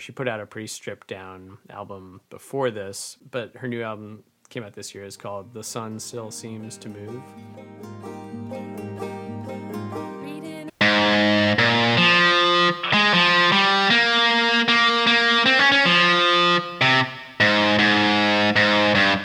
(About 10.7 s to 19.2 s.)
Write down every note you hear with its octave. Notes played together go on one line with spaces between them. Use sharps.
G#2
A#2
F3
G#3
F3
G3
A#3
A#3
A#3
C4
C#4
C#4
F3
C3
G#2
G#2
G#2
G2